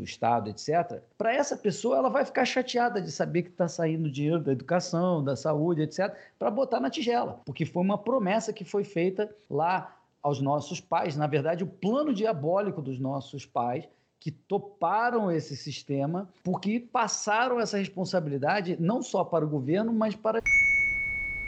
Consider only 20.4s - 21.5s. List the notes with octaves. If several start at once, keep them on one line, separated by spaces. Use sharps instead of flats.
C#7